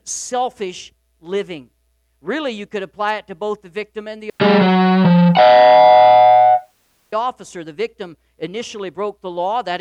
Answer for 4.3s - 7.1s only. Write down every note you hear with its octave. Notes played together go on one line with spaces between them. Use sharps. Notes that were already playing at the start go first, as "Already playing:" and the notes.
G3 G#4
F#3
F3
D#5 F#5